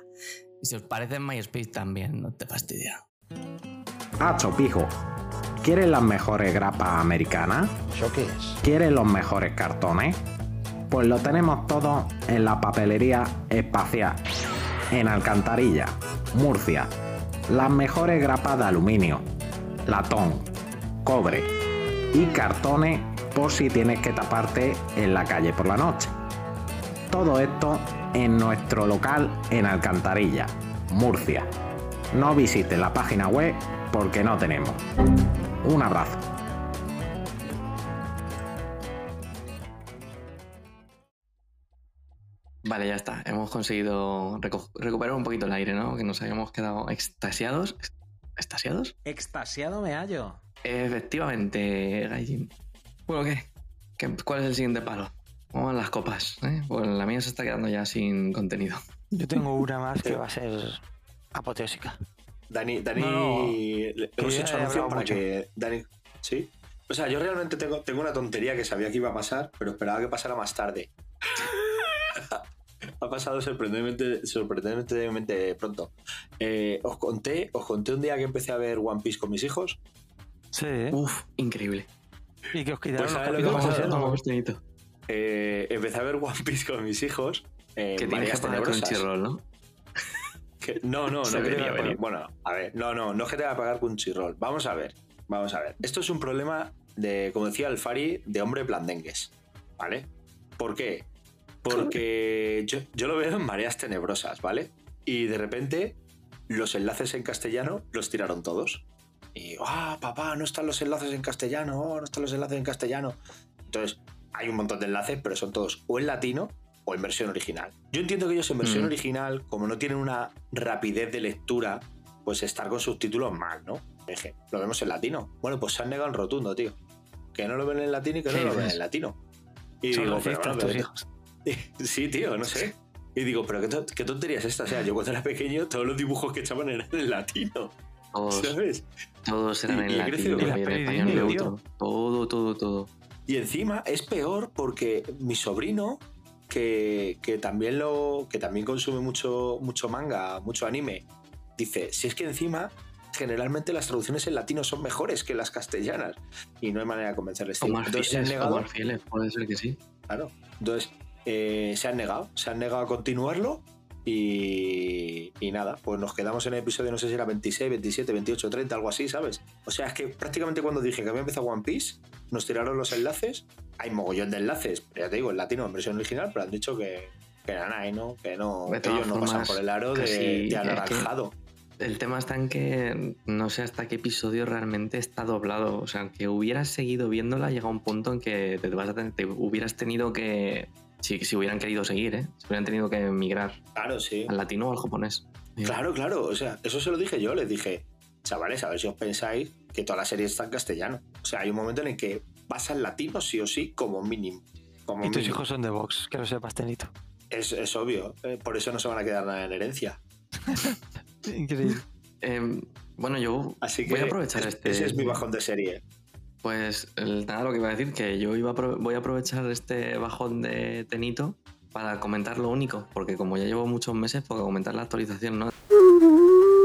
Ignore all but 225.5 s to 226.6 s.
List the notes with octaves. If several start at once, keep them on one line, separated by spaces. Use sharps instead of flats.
G#4
F#4
F4
E4
D#4
F4
F#4
G4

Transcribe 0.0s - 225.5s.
Y si os parece en MySpace también, no te fastidia. Hacho, pijo. ¿Quieres las mejores grapas americanas? ¿Eso qué es? ¿Quieres los mejores cartones? Pues lo tenemos todo en la papelería espacial. En Alcantarilla, Murcia. Las mejores grapas de aluminio, latón, cobre y cartones por si tienes que taparte en la calle por la noche. Todo esto en nuestro local en Alcantarilla, Murcia. No visites la página web porque no tenemos. Un abrazo. Vale, ya está. Hemos conseguido recuperar un poquito el aire, ¿no? Que nos habíamos quedado extasiados. ¿Extasiados? Extasiado me hallo. Efectivamente, Gallín. Bueno, ¿qué? ¿Qué- ¿Cuál es el siguiente palo? ¿Cómo van las copas? ¿eh? Pues la mía se está quedando ya sin contenido. Yo tengo una más que va a ser apoteósica. Dani, Dani, No, no. hemos hecho he anuncio para mucho. que Dani, ¿sí? O sea, yo realmente tengo, tengo una tontería que sabía que iba a pasar, pero esperaba que pasara más tarde. Ha pasado sorprendentemente, sorprendentemente pronto. Eh, os conté, os conté un día que empecé a ver One Piece con mis hijos. Sí. Uf, increíble. Y que os quitaron Pues los ¿sabes lo que esos. Eh, empecé a ver One Piece con mis hijos. Eh, Que tienes que pagar tenebrosas. Crunchyroll, ¿no? Que- no, no, no Se que te veía voy a pagar- venir. Bueno, a ver, no, no, no es que te va a pagar Crunchyroll. Vamos a ver, vamos a ver. Esto es un problema de, como decía el Fari, de hombre blandengues. ¿Vale? ¿Por qué? Porque yo, yo lo veo en mareas tenebrosas, ¿vale? Y de repente los enlaces en castellano los tiraron todos. Y, ah, papá, no están los enlaces en castellano, oh, no están los enlaces en castellano. Entonces, hay un montón de enlaces, pero son todos o en latino o en versión original. Yo entiendo que ellos en versión Mm. original, como no tienen una rapidez de lectura, pues estar con subtítulos mal, ¿no? Dije, lo vemos en latino. Bueno, pues se han negado en rotundo, tío. Que no lo ven en latino y que no ¿Qué lo ven en latino. Y Son digo, pero, tus pero- hijos. Sí, tío, no sé. Y digo, pero qué, to- qué tontería es esta. O sea, yo cuando era pequeño, todos los dibujos que echaban eran en latino. Todos, ¿Sabes? todos eran en con y español neutro. Todo, todo, todo. Y encima es peor porque mi sobrino, que, que también lo. que también consume mucho, mucho manga, mucho anime, dice, si es que encima. Generalmente las traducciones en latino son mejores que las castellanas y no hay manera de convencerles. Tío. Entonces fieles, negado. fieles, puede ser que sí. Claro. Entonces, eh, se han negado, se han negado a continuarlo y, y nada, pues nos quedamos en el episodio, no sé si era 26, 27, 28, 30, algo así, ¿sabes? O sea, es que prácticamente cuando dije que había empezado One Piece, nos tiraron los enlaces, hay mogollón de enlaces, pero ya te digo, en latino, en versión original, pero han dicho que, que nada. ¿no? que no, que ellos no pasan por el aro de, anaranjado. El tema está en que no sé hasta qué episodio realmente está doblado. O sea, que hubieras seguido viéndola, llega un punto en que te, vas a tener- te hubieras tenido que. Si, si hubieran querido seguir, ¿eh? Si hubieran tenido que migrar Claro, sí. al latino o al japonés. Sí. Claro, claro. O sea, eso se lo dije yo. Les dije, chavales, a ver si os pensáis que toda la serie está en castellano. O sea, hay un momento en el que pasa en latino sí o sí, como mínimo. Como Y tus mínimo. hijos son de Vox, que lo sepas, Tenito. Es, es obvio, eh, por eso no se van a quedar nada en herencia. Increíble. Eh, bueno, yo Así que voy a aprovechar es- este. ese es mi bajón de serie. Pues el- nada, lo que iba a decir, que yo iba a voy a aprovechar este bajón de Tenito para comentar lo único, porque como ya llevo muchos meses, puedo comentar la actualización, ¿no?